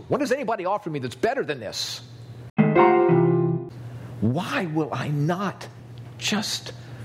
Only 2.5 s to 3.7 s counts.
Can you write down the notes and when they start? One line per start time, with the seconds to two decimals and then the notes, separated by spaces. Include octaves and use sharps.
2.58 D#3 G#3 A3
2.75 F4 G4 C5 F#5 A#5 C6
3.09 C3 E3